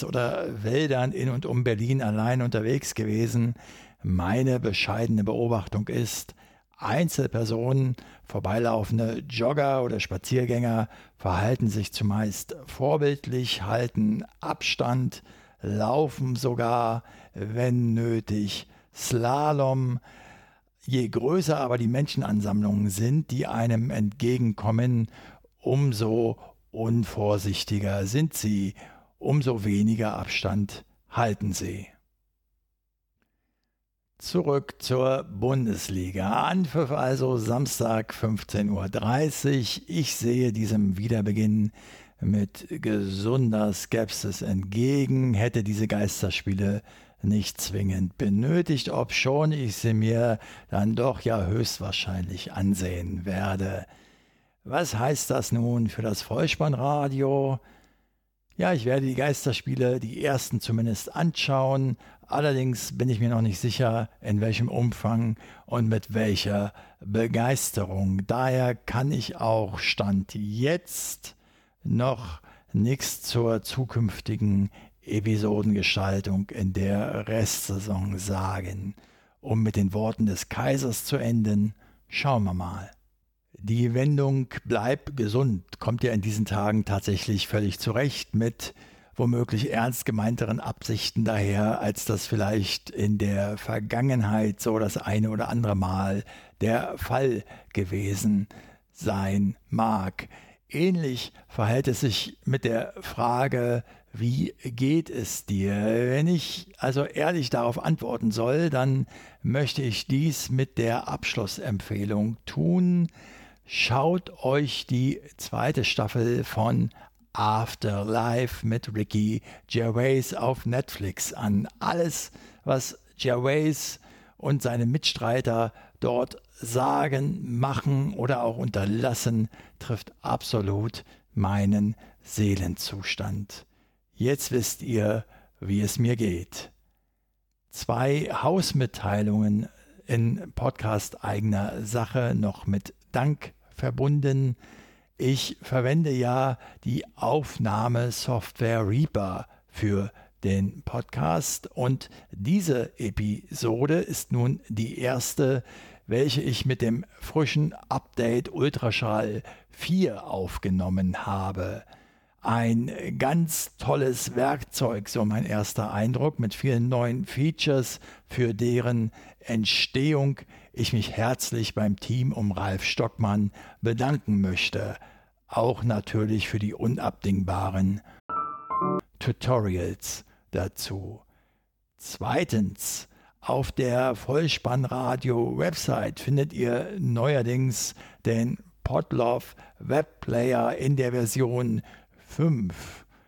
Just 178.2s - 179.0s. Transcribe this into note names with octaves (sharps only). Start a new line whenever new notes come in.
E6
D6
C6
D3 F#3 D6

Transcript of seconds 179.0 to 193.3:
Tutorials dazu. Zweitens, auf der Vollspannradio-Website findet ihr neuerdings den Podlove Webplayer in der Version 5.